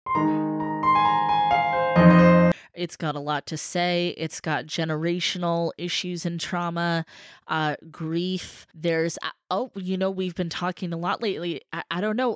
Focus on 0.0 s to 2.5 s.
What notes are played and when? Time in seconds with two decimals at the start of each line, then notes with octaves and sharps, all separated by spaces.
0.06 C6
0.15 D#3 G#3 D#4 A#5
0.60 A#5
0.83 C6
0.95 G#5
1.05 A#5
1.29 G#5
1.51 F5
1.73 C5
1.96 F2 F3 C4 D#4 D#5
2.10 D#5
2.19 C5